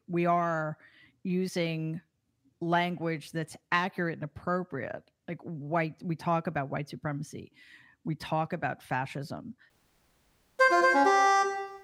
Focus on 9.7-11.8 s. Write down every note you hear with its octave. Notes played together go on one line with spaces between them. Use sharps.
C5
F4
C5
C#4
G4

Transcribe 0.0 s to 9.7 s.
We are using language that's accurate and appropriate. Like white we talk about white supremacy. We talk about fascism.